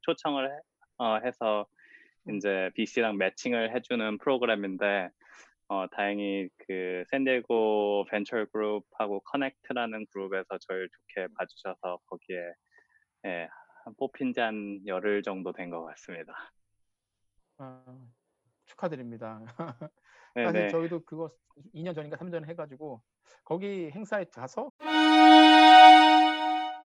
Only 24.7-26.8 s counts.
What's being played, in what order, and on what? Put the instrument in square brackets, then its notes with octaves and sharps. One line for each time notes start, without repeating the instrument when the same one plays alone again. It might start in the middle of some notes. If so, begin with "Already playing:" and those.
[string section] D#4 F#5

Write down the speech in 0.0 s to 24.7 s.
초청을 해, 어, 해서 이제 VC랑 매칭을 해주는 프로그램인데 어, 다행히 그 샌디에고 벤처 그룹하고 커넥트라는 그룹에서 저를 좋게 봐주셔서 거기에 예, 한 뽑힌 지한 열흘 정도 된것 같습니다. 아, 축하드립니다. 네네. 사실 저희도 그거 2년 전인가 3년 전에 해가지고 거기 행사에 가서